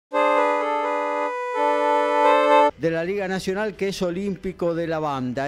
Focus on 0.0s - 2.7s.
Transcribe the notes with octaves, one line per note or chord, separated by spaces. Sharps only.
D4 G#4 C5
B4
A4
B4
D4 A4
C5
C5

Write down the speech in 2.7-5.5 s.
de la Liga Nacional que es Olímpico de la Banda.